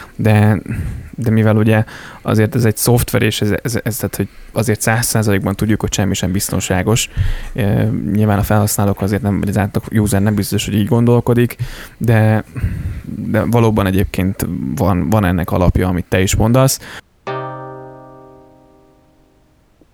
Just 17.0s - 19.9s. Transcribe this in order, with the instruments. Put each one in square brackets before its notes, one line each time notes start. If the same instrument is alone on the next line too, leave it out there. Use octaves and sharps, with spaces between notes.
[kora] C3 [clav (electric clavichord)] D#4 G4 D5